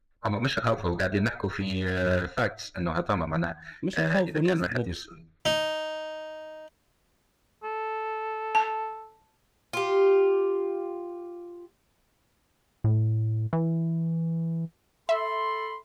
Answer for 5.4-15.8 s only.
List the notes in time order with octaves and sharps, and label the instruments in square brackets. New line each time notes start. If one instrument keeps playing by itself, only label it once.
[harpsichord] D#4
[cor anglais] A4
[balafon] A5
[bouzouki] F4 G4
[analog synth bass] A2
E3
[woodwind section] A4 B5 C6 [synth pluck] E5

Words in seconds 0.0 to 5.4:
أما مش نخوفوا قاعدين نحكوا في فاكتس إنه هذاما معناها مش نخوفوا